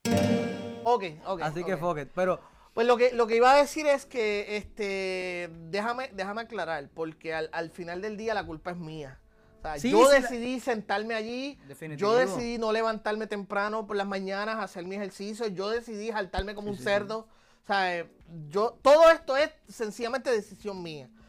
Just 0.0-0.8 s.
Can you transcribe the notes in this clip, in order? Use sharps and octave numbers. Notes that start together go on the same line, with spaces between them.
A#3
G2
C4
A#3